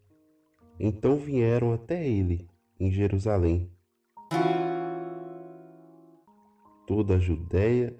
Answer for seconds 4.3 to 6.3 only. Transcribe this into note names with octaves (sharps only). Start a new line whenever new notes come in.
E3 C#4 F4 F#4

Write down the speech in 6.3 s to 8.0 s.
toda a Judéia